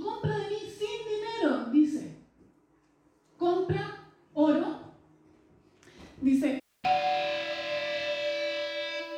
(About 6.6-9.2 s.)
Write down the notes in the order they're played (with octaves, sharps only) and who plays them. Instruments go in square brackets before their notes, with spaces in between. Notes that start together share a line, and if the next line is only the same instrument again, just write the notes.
[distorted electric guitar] E4 F5 [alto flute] D5 [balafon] F#5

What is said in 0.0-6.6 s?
compra de mí sin dinero, dice. Compra Dice,